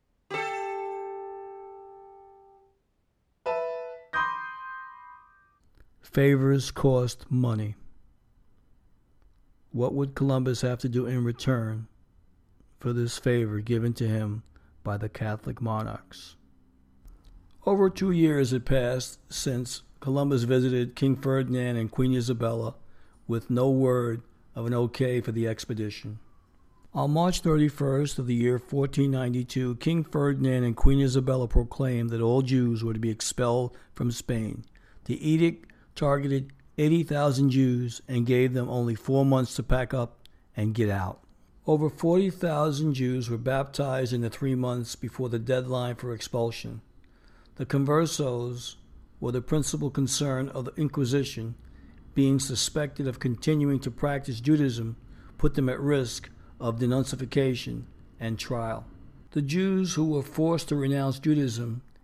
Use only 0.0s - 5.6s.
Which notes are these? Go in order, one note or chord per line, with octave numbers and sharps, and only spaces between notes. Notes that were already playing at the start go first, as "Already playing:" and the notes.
G4 A4
B4 E5 A5
B5 C6 D6 D#6 G6 A#6